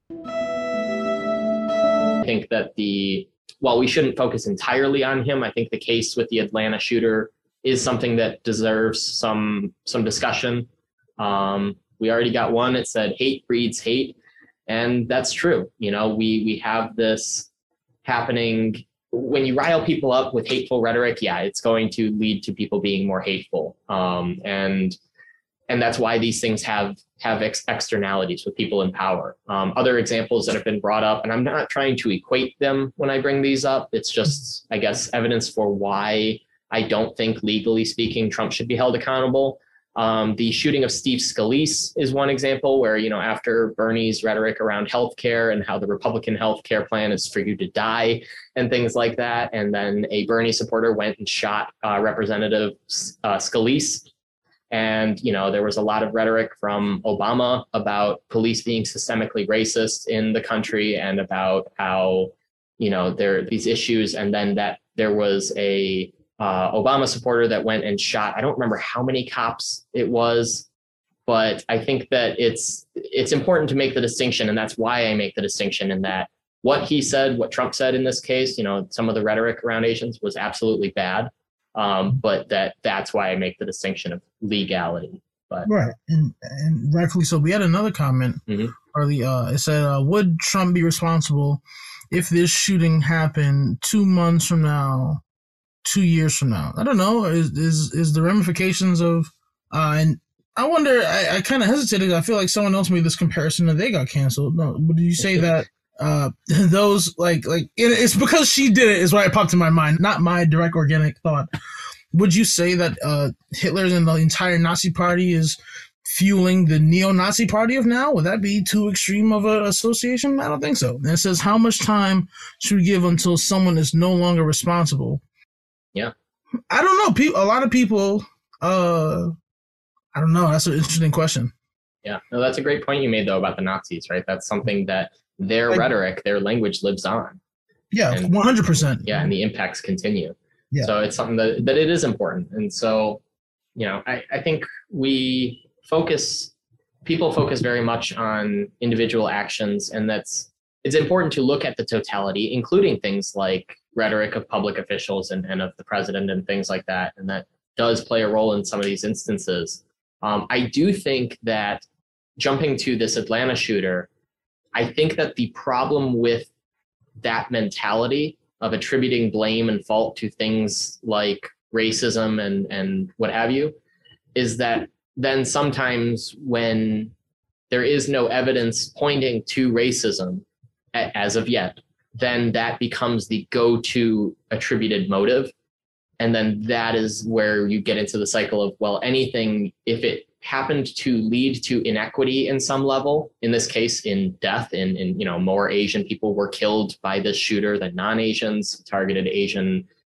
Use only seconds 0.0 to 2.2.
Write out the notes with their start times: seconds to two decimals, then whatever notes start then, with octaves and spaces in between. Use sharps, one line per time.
0.10 E4
0.25 B3 E5
0.41 B3
0.57 B3
0.74 A3
0.89 G4
1.05 D4
1.21 A3
1.37 A3
1.52 D4
1.68 A3 E5
1.84 D4
2.00 A3